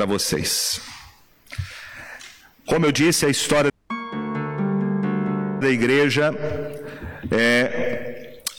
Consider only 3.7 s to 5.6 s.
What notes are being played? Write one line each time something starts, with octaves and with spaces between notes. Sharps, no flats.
A#3 C#6
D2
D3
G3
A#3
D2
D3